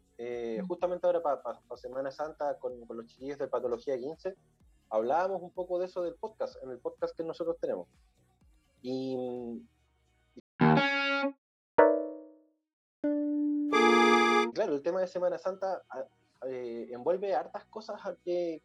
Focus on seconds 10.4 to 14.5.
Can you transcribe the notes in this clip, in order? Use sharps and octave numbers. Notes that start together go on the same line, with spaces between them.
D#2
C#4
D#4 A#4 B4 C#5 D5 E5
D4
A#3 F4 G#4 A4 D6